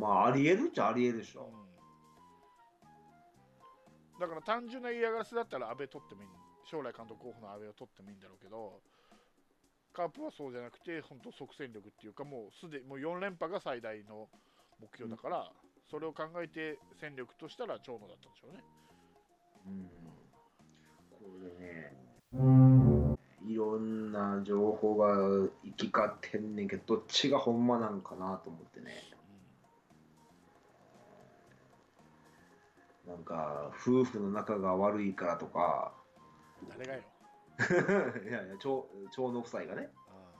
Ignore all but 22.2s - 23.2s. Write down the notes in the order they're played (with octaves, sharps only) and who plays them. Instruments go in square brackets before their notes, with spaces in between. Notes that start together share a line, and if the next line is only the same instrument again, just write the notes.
[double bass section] C3
D2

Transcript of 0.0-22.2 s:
まあありえるっちゃありえるでしょ、うんだから単純な嫌がらせだったら安倍取ってもいい将来監督候補の安倍を取ってもいいんだろうけど カープはそうじゃなくて本当即戦力っていうかもうすでにもう4連覇が最大の 目標だから、それを考えて戦力としたら長野だったんでしょうね。うんこれね